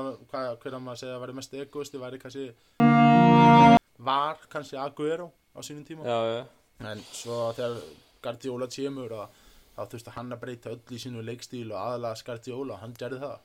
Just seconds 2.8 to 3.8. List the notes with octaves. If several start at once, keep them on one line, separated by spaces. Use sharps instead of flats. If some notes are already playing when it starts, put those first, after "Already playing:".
Already playing: D3 A#3
F3
C#4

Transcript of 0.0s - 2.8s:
hvað, hver að maður segja að væri mest egoisti væri kannski